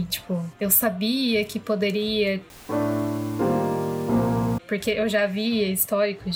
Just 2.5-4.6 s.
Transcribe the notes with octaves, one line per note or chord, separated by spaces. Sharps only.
A2 A3 D4
D#3 G3 A#3 F4 C5
C2 A#2 F3 A#3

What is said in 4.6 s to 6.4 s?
porque eu já via históricos